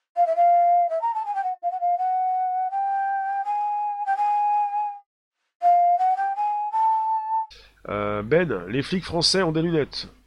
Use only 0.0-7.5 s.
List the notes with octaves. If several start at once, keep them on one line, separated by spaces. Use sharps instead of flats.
F5
E5
F5
E5
A#5
A5
G#5
G5
F#5
F5
F#5
F5
F#5
G5
G#5
G5
G#5
F5
F#5
G5
G#5
A5